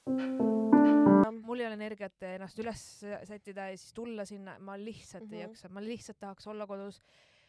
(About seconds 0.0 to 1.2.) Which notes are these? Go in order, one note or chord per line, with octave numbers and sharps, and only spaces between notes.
C4
A3
D4
G3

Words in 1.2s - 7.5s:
mul ei ole energiat ennast üles sättida ja siis tulla sinna, ma lihtsalt mm -hmm. ei Mhm. jaksa, ma lihtsalt tahaks olla kodus